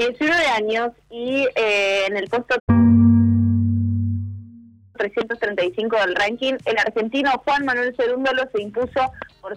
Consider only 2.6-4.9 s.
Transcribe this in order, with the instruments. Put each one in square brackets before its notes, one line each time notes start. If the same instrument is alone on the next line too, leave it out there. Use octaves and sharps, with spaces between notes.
[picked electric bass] G2 A#3